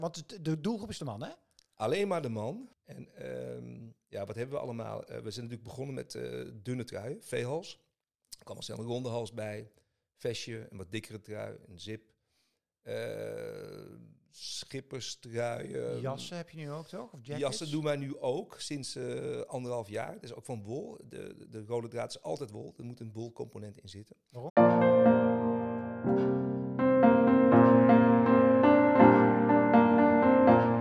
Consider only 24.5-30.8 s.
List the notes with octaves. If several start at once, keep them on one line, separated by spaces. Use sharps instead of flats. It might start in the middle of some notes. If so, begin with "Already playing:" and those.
A#2 F3 A#3 D5
C5
A#3
C3 G3 A#3
C4
A#3
C4
A#2 A#3 C4
A#3
C4
D4
C4
A#2 G3 A#3 D4
D4
A#3
D4
C4
A#2 A#3